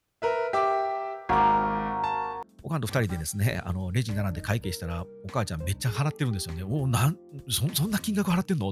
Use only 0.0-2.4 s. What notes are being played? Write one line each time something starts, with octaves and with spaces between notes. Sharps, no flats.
A#4 B4 E5
G4 E5 D6
G#1 A#3 F#4 D6
A5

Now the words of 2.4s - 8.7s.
おかんと2人でですね、あのレジ並んで会計したら、お母ちゃんめっちゃ払ってるんですよね。おなんそそんな金額払ってんの？